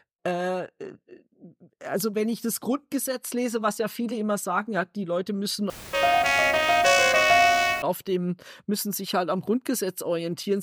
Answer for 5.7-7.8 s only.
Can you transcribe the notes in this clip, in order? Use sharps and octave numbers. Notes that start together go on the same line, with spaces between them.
D#4 C#5
F5
F#5
C#4 F5
D#5
D#4 D#5
F5
F#4 C#5
C5
F#4 D#5
F5